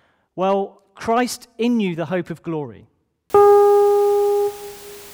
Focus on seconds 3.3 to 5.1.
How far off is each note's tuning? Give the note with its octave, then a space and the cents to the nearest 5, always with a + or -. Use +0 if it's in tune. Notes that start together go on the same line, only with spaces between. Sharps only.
G#4 -30